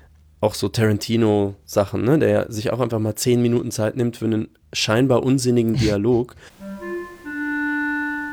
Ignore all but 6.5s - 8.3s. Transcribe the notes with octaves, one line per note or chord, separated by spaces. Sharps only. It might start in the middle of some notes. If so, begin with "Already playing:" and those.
G3
F4
D4